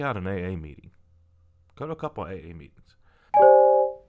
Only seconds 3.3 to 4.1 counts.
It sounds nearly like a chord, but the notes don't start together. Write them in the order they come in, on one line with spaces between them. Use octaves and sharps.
G#5 D5 G4 C5